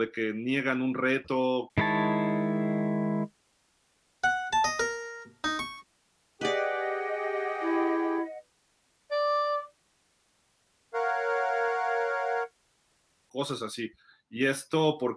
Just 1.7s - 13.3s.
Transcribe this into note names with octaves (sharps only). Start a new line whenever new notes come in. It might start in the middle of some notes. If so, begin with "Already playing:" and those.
D#3 G#3 E4 C#5 A5
F#5
A5
D#5
A#4
D#4
C#6
G4 G#4 B4 D5 D#5 F#5 G5
E4
D5
A#4 C#5 F5 F#5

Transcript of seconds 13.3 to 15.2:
cosas así. ¿Y esto por